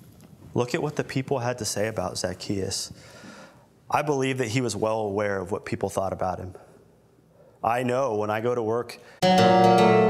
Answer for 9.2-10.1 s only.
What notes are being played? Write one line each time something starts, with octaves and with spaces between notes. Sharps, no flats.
F#3
A#2
A#3
A3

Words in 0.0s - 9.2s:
Look at what the people had to say about Zacchaeus. I believe that he was well aware of what people thought about him. I know when I go to work